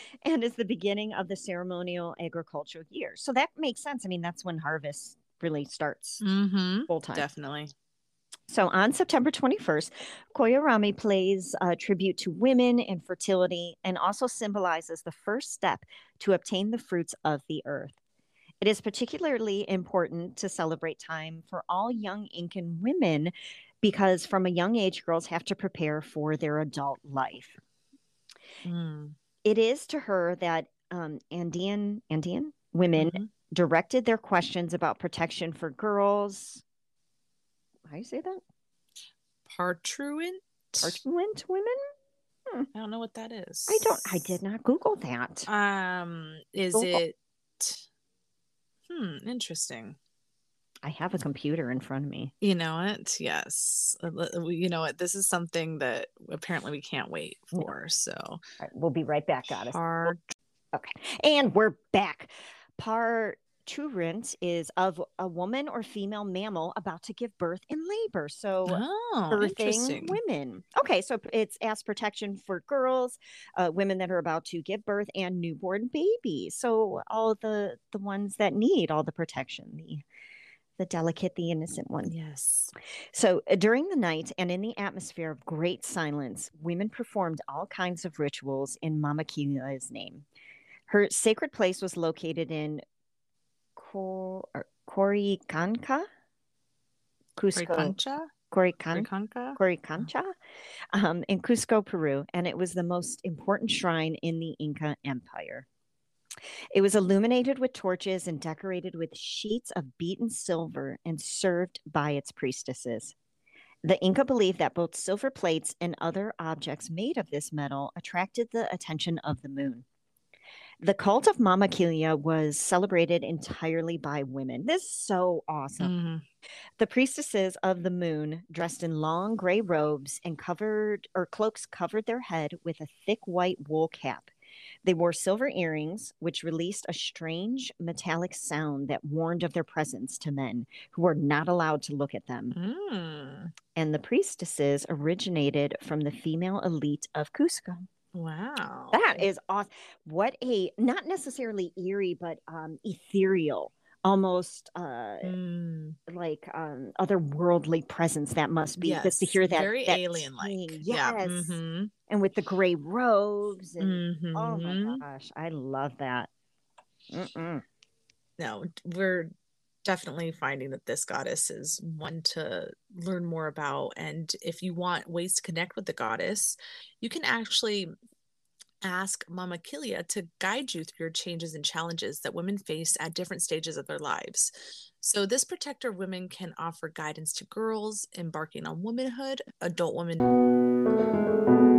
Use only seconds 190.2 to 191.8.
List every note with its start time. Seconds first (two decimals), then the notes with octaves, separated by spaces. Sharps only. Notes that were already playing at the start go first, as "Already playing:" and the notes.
Already playing: B2 B3
190.86 A3
190.99 A3
191.13 G#3
191.27 A3
191.47 B2 B3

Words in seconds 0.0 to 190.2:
and is the beginning of the ceremonial agricultural year. So that makes sense. I mean, that's when harvest really starts mm-hmm. full time. Definitely. So on September 21st, Koyorami plays uh, tribute to women and fertility and also symbolizes the first step to obtain the fruits of the earth. It is particularly important to celebrate time for all young Incan women because from a young age, girls have to prepare for their adult life. Mm. It is to her that um, Andean, Andean women Mhm. directed their questions about protection for girls. How do you say that? Partruent. Parchment women? I don't know what that is. I don't. I did not Google that. Um, is Google. it? Hmm. Interesting. I have a computer in front of me. You know it. Yes. Uh, You know what? This is something that apparently we can't wait for. So, right, we'll be right back, goddess. part. And we're back. Parturient is of a woman or female mammal about to give birth in labor. So Oh, birthing women. Okay, so it's as protection for girls, uh, women that are about to give birth, and newborn babies. So all the the ones that need all the protection, the the delicate, the innocent ones. Yes. So uh, during the night and in the atmosphere of great silence, women performed all kinds of rituals in Mama Kila's name. Her sacred place was located in Cor- or Cusco, Concha. Corican- Conca. Coricancha, um, in Cusco, Peru, and it was the most important shrine in the Inca Empire. It was illuminated with torches and decorated with sheets of beaten silver and served by its priestesses. The Inca believed that both silver plates and other objects made of this metal attracted the attention of the moon. The cult of Mama Kilia was celebrated entirely by women. This is so awesome. Mhm. The priestesses of the moon, dressed in long gray robes and covered or cloaks covered their head with a thick white wool cap. They wore silver earrings, which released a strange metallic sound that warned of their presence to men who were not allowed to look at them. Mm. And the priestesses originated from the female elite of Cusco. Wow. That is awesome. What a not necessarily eerie, but um, ethereal, almost uh, Mm. like um otherworldly presence that must be just to hear that very alien-like. ting. Yeah. yes Mhm. and with the gray robes and oh Mhm. my gosh i love that Mm-mm. no, we're definitely finding that this goddess is one to learn more about. And if you want ways to connect with the goddess, you can actually ask Mama Kilia to guide you through your changes and challenges that women face at different stages of their lives. So, this protector of women can offer guidance to girls embarking on womanhood, adult women